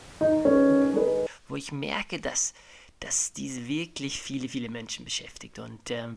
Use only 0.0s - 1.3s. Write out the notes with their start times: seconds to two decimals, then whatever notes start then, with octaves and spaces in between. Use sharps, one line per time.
0.21 D#3 D#4
0.45 G#3 C#4 D#4 G#4 B4
0.69 D#3
0.93 G#3 D#4 G#4 B4